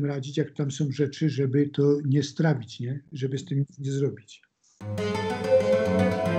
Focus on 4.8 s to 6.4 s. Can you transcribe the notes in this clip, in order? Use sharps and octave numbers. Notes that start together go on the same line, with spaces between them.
G#2
G#3
A4
B3
C4
G#3
A3
F#2
B3
E4
F3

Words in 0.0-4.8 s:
radzić, jak tam są rzeczy, żeby to nie strawić, nie? Żeby z tym nic nie zrobić.